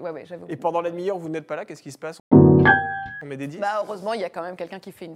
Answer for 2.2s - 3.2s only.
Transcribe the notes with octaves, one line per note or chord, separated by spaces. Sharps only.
F#2 A2 D3 B3
G5 G6 G#6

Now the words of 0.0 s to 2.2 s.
ouais, ouais, j'avais Et pendant la demi-heure, vous n'êtes pas là, qu'est-ce qui se passe?